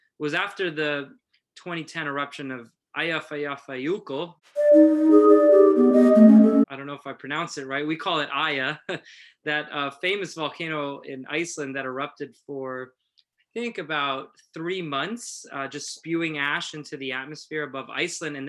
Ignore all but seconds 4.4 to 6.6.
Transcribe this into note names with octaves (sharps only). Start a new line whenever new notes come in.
D5
D#4
G#4
D5
G4
B3
D#5
A3
C#4
A4